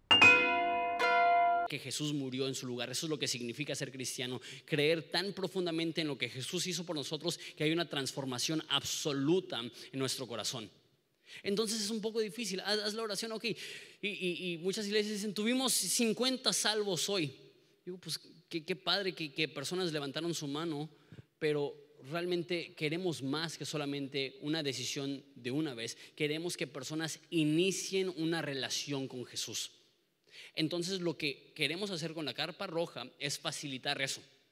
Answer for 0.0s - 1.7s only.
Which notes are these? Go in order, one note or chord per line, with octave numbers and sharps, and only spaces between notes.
F7
F4 B4 F5 D#7
F4 B4 F5